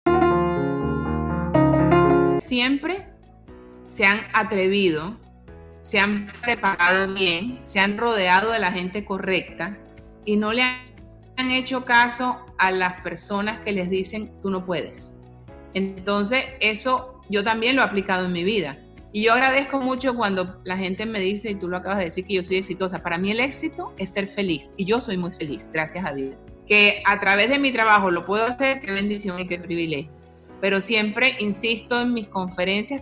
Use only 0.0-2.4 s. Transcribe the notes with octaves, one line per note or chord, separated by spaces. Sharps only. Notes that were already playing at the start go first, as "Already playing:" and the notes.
D#2 F4
F#4
F4
F3
C#3
D#2
D#2
F3
C#2 D#4
D#4
F3
F4
C#3
F4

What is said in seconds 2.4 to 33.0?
siempre se han atrevido, se han preparado bien, se han rodeado de la gente correcta y no le han hecho caso a las personas que les dicen tú no puedes. Entonces, eso yo también lo he aplicado en mi vida. Y yo agradezco mucho cuando la gente me dice, y tú lo acabas de decir, que yo soy exitosa. Para mí el éxito es ser feliz. Y yo soy muy feliz, gracias a Dios. Que a través de mi trabajo lo puedo hacer, qué bendición y qué privilegio. Pero siempre insisto en mis conferencias